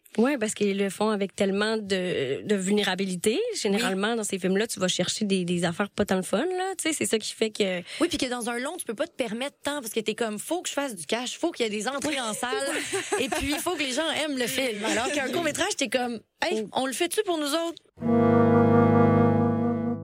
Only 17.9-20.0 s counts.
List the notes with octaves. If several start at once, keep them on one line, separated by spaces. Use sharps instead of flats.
G#1 E3 A#3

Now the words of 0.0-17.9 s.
Ouais, parce qu'ils le font avec tellement de, de vulnérabilité. Généralement, dans ces films-là, tu vas chercher des, des affaires pas tant le fun, là. Tu sais, c'est ça qui fait que. Oui, puis que dans un long, tu peux pas te permettre tant parce que t'es comme, faut que je fasse du cash, faut qu'il y ait des entrées en salle, et puis il faut que les gens aiment le film. Alors qu'un court métrage, t'es comme, hey, on le fait-tu pour nous autres?